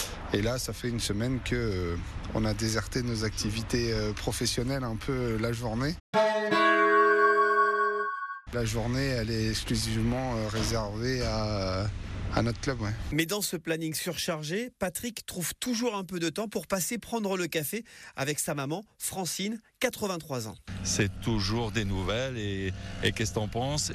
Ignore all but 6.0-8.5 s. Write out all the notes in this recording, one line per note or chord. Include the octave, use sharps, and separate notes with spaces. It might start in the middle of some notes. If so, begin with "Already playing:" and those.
G#3
G#3 E4 C#6 F#6 G6